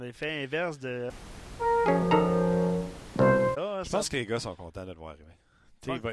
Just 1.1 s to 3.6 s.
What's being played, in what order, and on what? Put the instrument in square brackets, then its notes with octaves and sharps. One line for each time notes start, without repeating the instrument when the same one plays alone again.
[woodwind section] A#4
[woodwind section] F#2 F3 [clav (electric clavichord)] C#4 G#4
[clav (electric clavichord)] D#3 A4 A#5
[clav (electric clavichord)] C2 B2 [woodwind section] C5